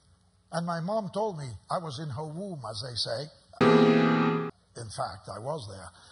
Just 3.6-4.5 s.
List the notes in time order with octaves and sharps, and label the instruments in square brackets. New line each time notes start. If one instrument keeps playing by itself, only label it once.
[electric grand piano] B2 E3 A#3 C4 G4 G#4